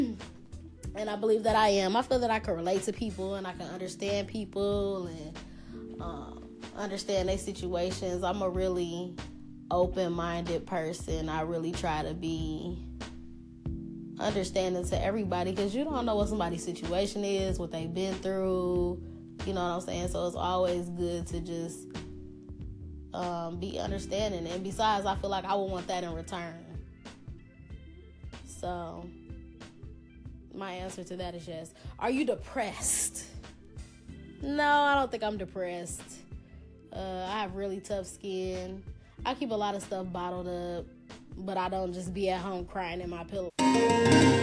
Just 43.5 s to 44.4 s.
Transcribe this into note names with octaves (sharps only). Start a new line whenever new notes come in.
C3 D#4
A#3
A#3
C3
D#4
A#3 C4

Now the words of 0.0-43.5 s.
and I believe that I am. I feel that I can relate to people and I can understand people and um, understand their situations. I'm a really open minded person. I really try to be understanding to everybody because you don't know what somebody's situation is, what they've been through. You know what I'm saying? So it's always good to just um, be understanding. And besides, I feel like I would want that in return. So my answer to that is yes. Are you depressed? No, I don't think I'm depressed. Uh, I have really tough skin. I keep a lot of stuff bottled up, but I don't just be at home crying in my pillow.